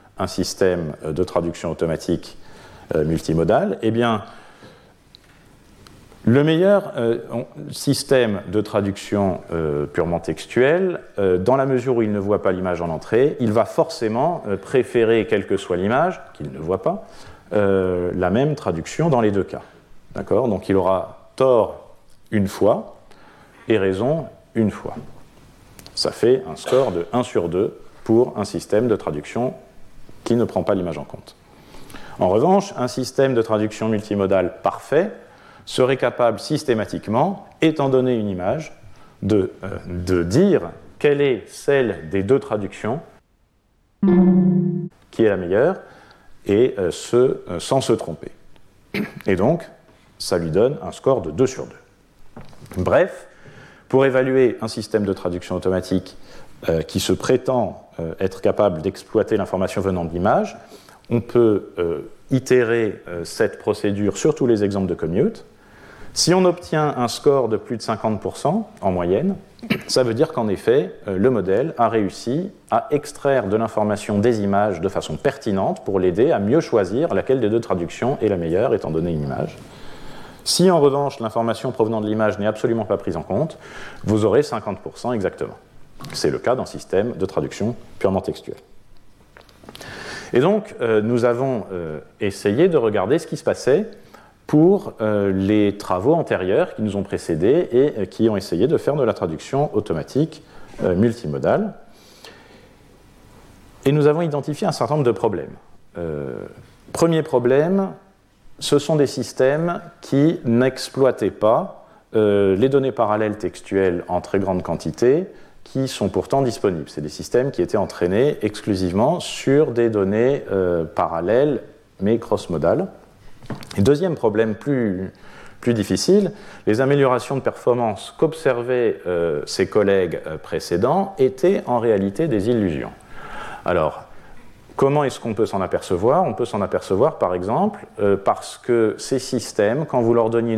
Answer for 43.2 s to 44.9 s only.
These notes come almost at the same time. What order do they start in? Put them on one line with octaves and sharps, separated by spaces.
G3 F4 F#3 D#3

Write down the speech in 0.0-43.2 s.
un système de traduction automatique multimodal Eh bien, le meilleur euh, système de traduction euh, purement textuelle, euh, dans la mesure où il ne voit pas l'image en entrée, il va forcément préférer, quelle que soit l'image, qu'il ne voit pas, la même traduction dans les deux cas. D'accord Donc il aura tort une fois et raison une fois. Ça fait un score de 1 sur 2 pour un système de traduction qui ne prend pas l'image en compte. En revanche, un système de traduction multimodal parfait serait capable systématiquement, étant donné une image, de, euh, dire quelle est celle des deux traductions